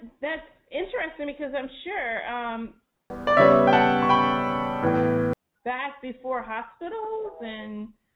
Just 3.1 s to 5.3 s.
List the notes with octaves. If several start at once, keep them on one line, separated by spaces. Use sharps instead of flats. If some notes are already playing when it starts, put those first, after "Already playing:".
Already playing: E2 G3 B3
D5
C#3 G3 B3 C#5 E5
G5
F#5 A5
C#6
G5 B5
A2 E3 B3